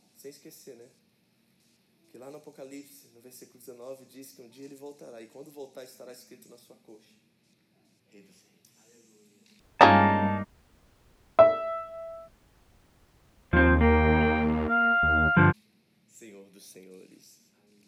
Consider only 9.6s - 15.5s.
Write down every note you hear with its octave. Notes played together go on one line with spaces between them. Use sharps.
G2 G#3 A#3 C#4 D#4 F4 G#4 A5
E5
D#2 F3 C4 C5
A#3 G5
F5
D#2
G2 D3 F3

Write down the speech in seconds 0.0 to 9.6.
sem esquecer, né? Que lá no Apocalipse, no versículo 19, diz que um dia ele voltará, e quando voltar estará escrito na sua coxa: Rei dos Reis.